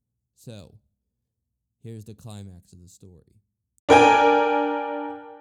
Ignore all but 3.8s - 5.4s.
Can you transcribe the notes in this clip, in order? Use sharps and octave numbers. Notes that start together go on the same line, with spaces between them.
D4 A#4 G5 G#5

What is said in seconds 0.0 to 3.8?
So, here's the climax of the story.